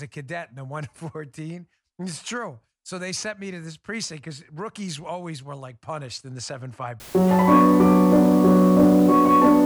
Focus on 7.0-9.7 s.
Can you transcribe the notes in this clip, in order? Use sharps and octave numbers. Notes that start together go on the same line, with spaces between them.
F#3
A5
B5
B3 D4 C#6
F#3 D6
B3 D4
F#3
B3 D4
F#3 C#6
C#6
B3 D4 A5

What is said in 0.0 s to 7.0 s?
a cadet in the 114. It's true. So they sent me to this precinct because rookies always were like punished in the 7 5